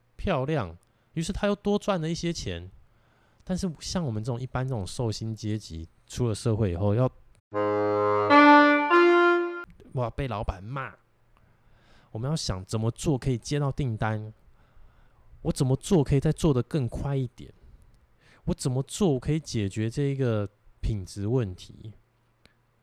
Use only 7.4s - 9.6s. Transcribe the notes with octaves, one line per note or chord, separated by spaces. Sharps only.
G#2
D4
F4